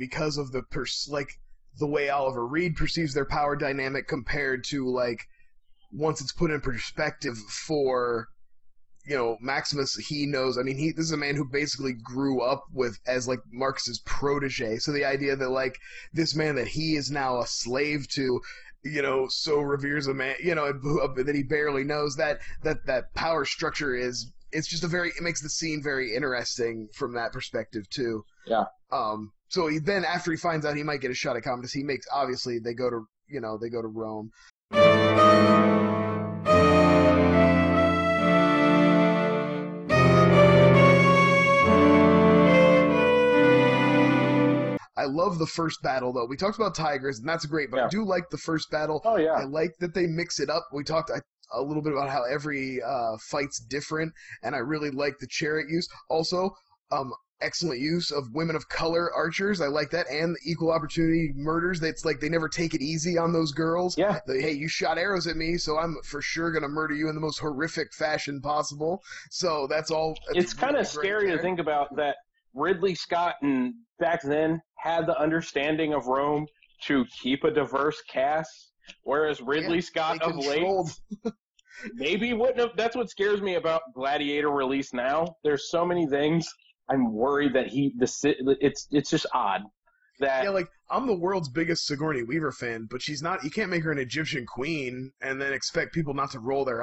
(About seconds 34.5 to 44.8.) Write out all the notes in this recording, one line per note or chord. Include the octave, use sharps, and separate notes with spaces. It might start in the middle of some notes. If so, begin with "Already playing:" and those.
G#2 E3 A3 D5
D#5
F2 D3 F3 A3 C4 D#5
E5
E5
D3 F3 A3 D4
E2 C3 F3 D#5
D5
C#5
F2 D3 F#3 A3 D4
C5
B4
C3 E3 G3 B3 D4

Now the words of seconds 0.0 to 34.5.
because of the pers- like the way Oliver Reed perceives their power dynamic compared to like once it's put in perspective for you know Maximus. He knows. I mean, he this is a man who basically grew up with as like Marcus's protege. So the idea that like this man that he is now a slave to. You know, so reveres a man. You know, that he barely knows that that that power structure is. It's just a very. It makes the scene very interesting from that perspective too. Yeah. Um. So he, then, after he finds out he might get a shot at Commodus, he makes obviously they go to you know they go to Rome.